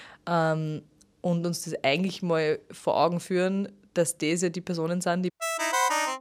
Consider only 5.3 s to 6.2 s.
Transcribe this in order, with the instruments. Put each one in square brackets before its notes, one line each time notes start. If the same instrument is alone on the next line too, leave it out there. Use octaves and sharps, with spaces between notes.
[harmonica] E5
D#4 E4
C5 F#5 B5
D4 D#4
C4